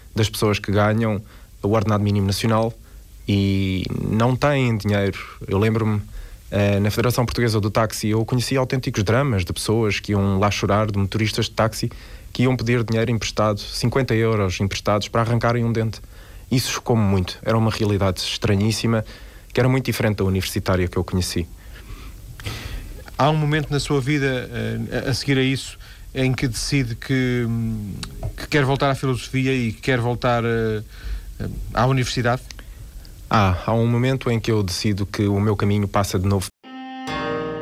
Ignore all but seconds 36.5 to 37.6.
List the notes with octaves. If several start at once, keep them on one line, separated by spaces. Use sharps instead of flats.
C4
A#1 D#3 D#4 D5 C7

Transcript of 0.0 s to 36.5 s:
das pessoas que ganham o ordenado mínimo nacional e não têm dinheiro. Eu lembro-me na Federação Portuguesa do Táxi eu conheci autênticos dramas de pessoas que iam lá chorar, de motoristas de táxi, que iam pedir dinheiro emprestado, 50 euros emprestados para arrancarem um dente. Isso chocou-me muito. Era uma realidade estranhíssima, que era muito diferente da universitária que eu conheci. Há um momento na sua vida, uh, a seguir a isso, em que decide que, que, quer voltar à filosofia e que quer voltar uh, à universidade? Ah, há um momento em que eu decido que o meu caminho passa de novo